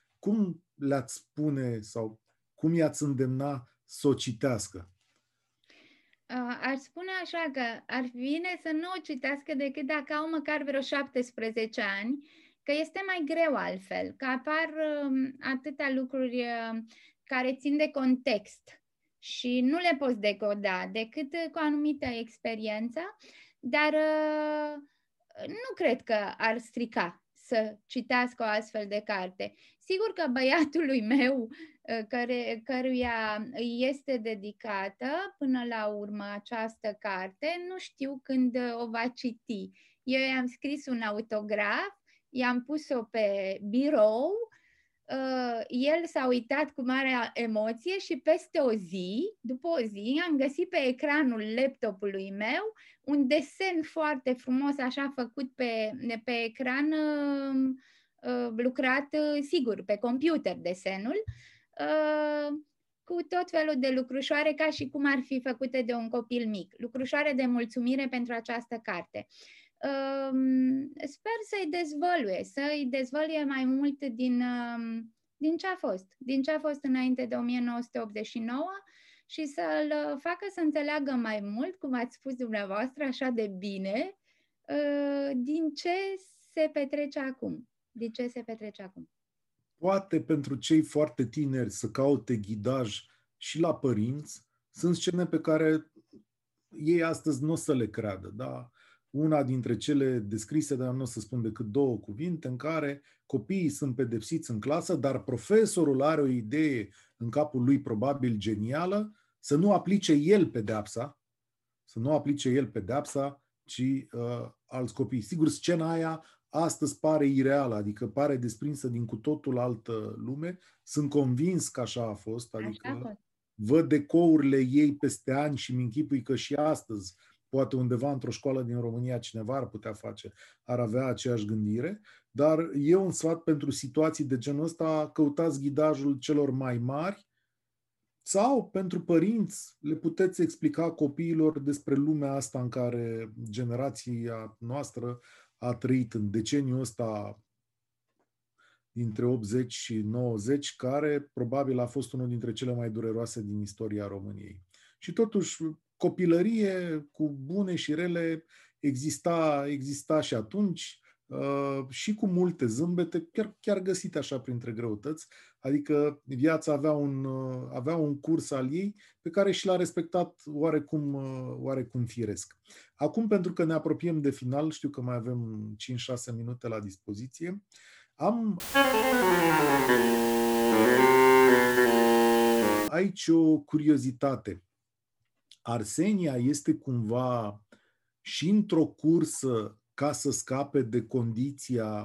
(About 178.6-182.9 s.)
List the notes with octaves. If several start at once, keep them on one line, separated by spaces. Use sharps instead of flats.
C#4
C4
A3
C4
B3
F#3
F3
E3
D#3
D3
C#3
C3
B2
A#2
A2
B2
C3
B2
B2
A#2
G#2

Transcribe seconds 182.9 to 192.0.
aici o curiozitate. Arsenia este cumva și într-o cursă ca să scape de condiția